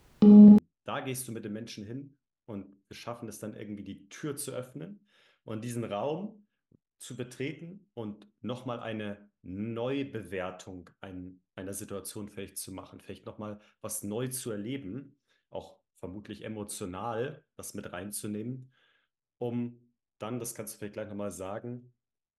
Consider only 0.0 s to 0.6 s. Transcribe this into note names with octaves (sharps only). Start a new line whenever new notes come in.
G#3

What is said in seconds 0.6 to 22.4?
Da gehst du mit den Menschen hin und wir schaffen es dann irgendwie, die Tür zu öffnen und diesen Raum zu betreten und nochmal eine Neubewertung ein, einer Situation vielleicht zu machen, vielleicht nochmal was neu zu erleben auch vermutlich emotional das mit reinzunehmen, um dann, das kannst du vielleicht gleich nochmal sagen,